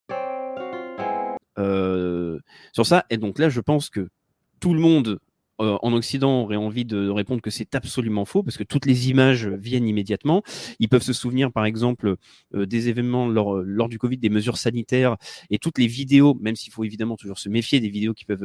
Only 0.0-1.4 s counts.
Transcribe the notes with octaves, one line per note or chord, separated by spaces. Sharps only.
C4 C#5 D5
F#4 F5
F4
G#3 B3 C4 E4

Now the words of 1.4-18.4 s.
sur ça. Et donc là, je pense que tout le monde euh, en Occident aurait envie de répondre que c'est absolument faux parce que toutes les images viennent immédiatement. Ils peuvent se souvenir, par exemple, euh, des événements lors, lors du Covid, des mesures sanitaires et toutes les vidéos, même s'il faut évidemment toujours se méfier des vidéos qui peuvent